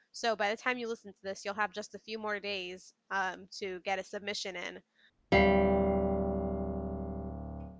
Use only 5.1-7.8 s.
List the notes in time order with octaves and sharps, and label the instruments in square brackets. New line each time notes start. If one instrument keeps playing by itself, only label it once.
[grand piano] D1 F5 C7 [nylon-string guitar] G3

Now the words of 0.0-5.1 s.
So by the time you listen to this, you'll have just a few more days um, to get a submission in.